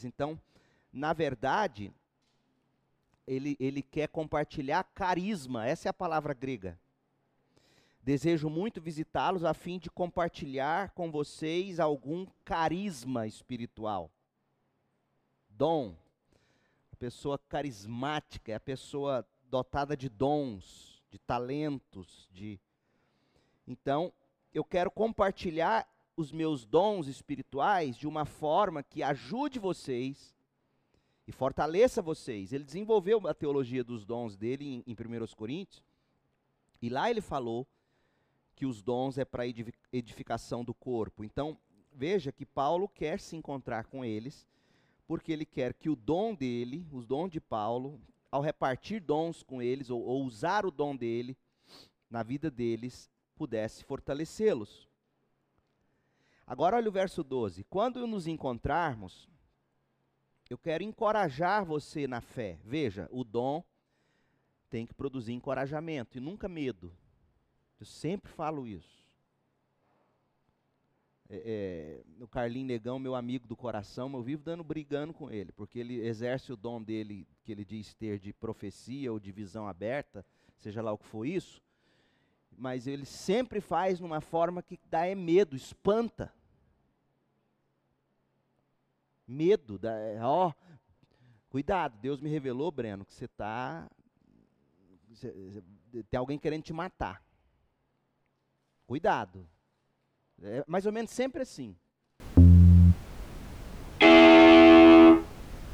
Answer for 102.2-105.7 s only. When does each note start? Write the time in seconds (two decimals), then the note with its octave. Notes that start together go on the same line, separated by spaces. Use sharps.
102.37 F2
104.02 E4 G#4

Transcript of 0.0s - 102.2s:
Então, na verdade, ele, ele quer compartilhar carisma, essa é a palavra grega. Desejo muito visitá-los a fim de compartilhar com vocês algum carisma espiritual. Dom, a pessoa carismática, é a pessoa dotada de dons, de talentos, de Então, eu quero compartilhar os meus dons espirituais de uma forma que ajude vocês e fortaleça vocês. Ele desenvolveu a teologia dos dons dele em, em 1 Coríntios, e lá ele falou que os dons é para edificação do corpo. Então, veja que Paulo quer se encontrar com eles porque ele quer que o dom dele, os dons de Paulo, ao repartir dons com eles, ou, ou usar o dom dele na vida deles, pudesse fortalecê-los. Agora olha o verso 12. Quando nos encontrarmos, eu quero encorajar você na fé. Veja, o dom tem que produzir encorajamento e nunca medo. Eu sempre falo isso é, é, o Carlinho Negão, meu amigo do coração, eu vivo dando brigando com ele, porque ele exerce o dom dele, que ele diz ter de profecia ou de visão aberta, seja lá o que for isso, mas ele sempre faz numa forma que dá é medo, espanta. Medo, dá, é, ó, cuidado, Deus me revelou, Breno, que você está, tem alguém querendo te matar. Cuidado, é mais ou menos sempre assim.